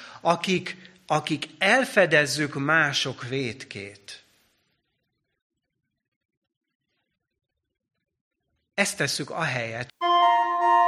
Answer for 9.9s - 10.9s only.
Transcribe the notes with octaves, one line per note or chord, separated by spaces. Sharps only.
F4 C6
F4 A#5
F4
F4 A#5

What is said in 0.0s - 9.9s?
akik, akik elfedezzük mások vétkét. Ezt tesszük ahelyett,